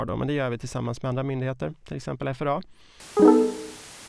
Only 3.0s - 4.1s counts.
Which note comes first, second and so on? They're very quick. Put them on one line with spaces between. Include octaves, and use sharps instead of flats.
G#4 G3 D#4 B3 A4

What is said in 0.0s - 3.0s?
Då, men det gör vi tillsammans med andra myndigheter, till exempel FRA.